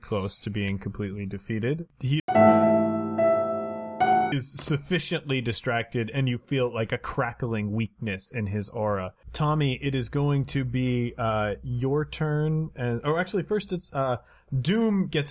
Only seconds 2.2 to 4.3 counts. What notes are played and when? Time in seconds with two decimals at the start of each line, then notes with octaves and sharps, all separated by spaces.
2.28 F#5
2.35 G#2 E3 A3 E5
2.62 E5
3.18 E5
4.00 F#5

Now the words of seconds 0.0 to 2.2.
close to being completely defeated, he